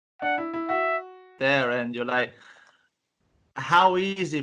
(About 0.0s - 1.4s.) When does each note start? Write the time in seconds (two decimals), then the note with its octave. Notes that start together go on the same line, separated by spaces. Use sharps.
0.22 D4 F#5
0.38 E4
0.53 E4
0.69 F#4 E5